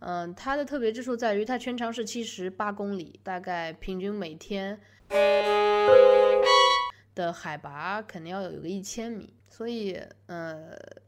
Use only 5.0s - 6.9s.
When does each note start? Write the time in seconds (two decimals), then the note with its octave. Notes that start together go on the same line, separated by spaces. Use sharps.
5.12 G#3 D5
5.44 G#4
5.88 B4 C5
6.44 B5 C#6